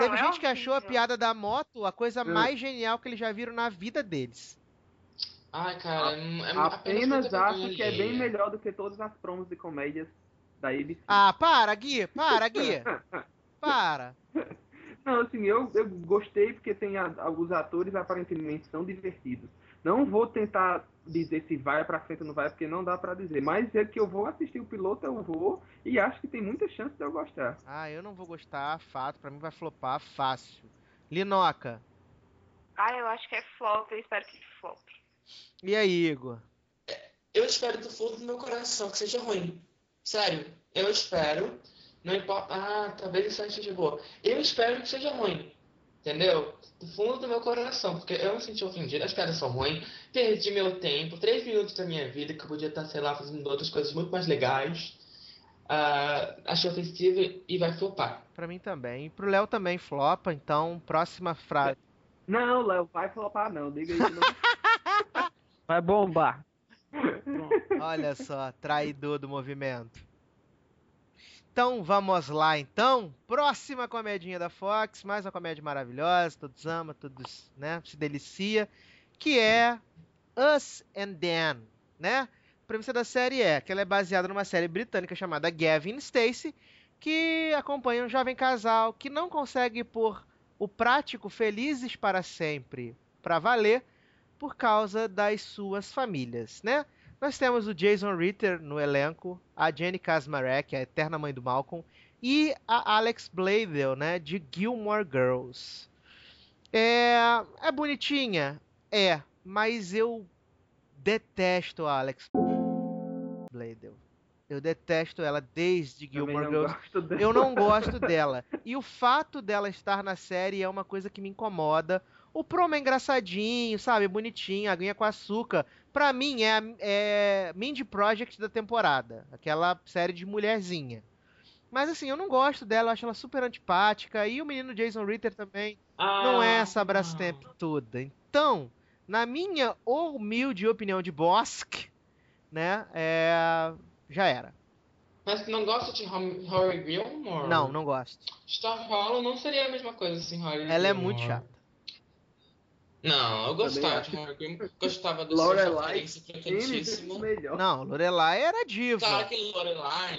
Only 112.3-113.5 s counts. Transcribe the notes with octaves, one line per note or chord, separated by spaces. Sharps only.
F3 A3 C4 F#5